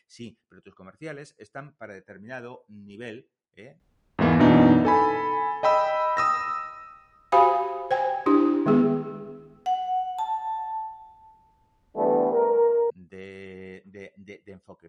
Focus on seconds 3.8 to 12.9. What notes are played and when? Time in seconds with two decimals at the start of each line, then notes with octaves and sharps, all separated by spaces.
4.19 E2 G#2 E3 A#3
4.39 F#2 B2 E3 D4 D#4
4.85 A4 G#5 B5
5.63 D#5 G5 B5 E6
6.17 D#6 E6 A#6
7.32 F#4 G4 C5 F5 G#5 B5
7.91 C5 G5 G#5
8.26 D4 E4 G4
8.66 D#3 G#3 B3 G#4
9.66 F#5
10.19 A5
11.96 D3 E3 G3 A3 B3
12.32 A#4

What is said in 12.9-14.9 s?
de, de, enfoque.